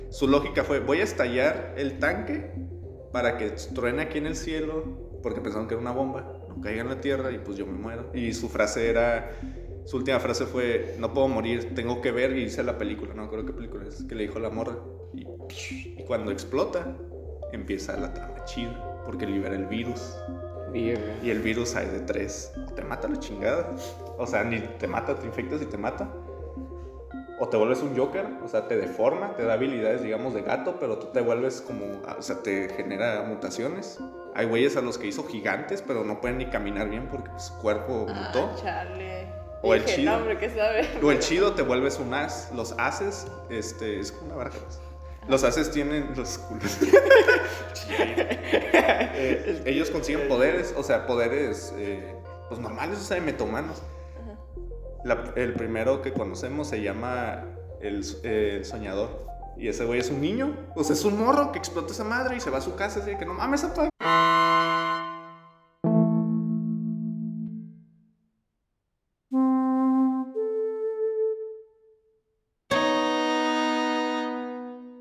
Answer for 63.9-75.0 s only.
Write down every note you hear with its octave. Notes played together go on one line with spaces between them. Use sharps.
E3 C6
E3 A3
C4
A4
B3 D#4 C#5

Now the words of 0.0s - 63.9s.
Su lógica fue, voy a estallar el tanque para que truene aquí en el cielo, porque pensaron que era una bomba, caiga en la tierra y pues yo me muero. Y su frase era... Su última frase fue, no puedo morir, tengo que ver y hice la película, no creo qué película es, que le dijo la morra. Y, y cuando explota, empieza la trama chida, porque libera el virus. Y el virus hay de tres. Te mata la chingada. O sea, ni te mata, te infectas y te mata. O te vuelves un Joker, o sea, te deforma, te da habilidades, digamos, de gato, pero tú te vuelves como, o sea, te genera mutaciones. Hay güeyes a los que hizo gigantes, pero no pueden ni caminar bien porque su cuerpo mutó. Ah, chale. O el chido. O el chido te vuelves un as. Los ases, este, es como una barca. pues. Los ases tienen los culos. Eh, ellos consiguen poderes, o sea, poderes eh, pues normales, o sea, de metomanos. El primero que conocemos se llama el, eh, el soñador. Y ese güey es un niño, o sea, es un morro que explota esa madre y se va a su casa así de que no mames, ¿apa?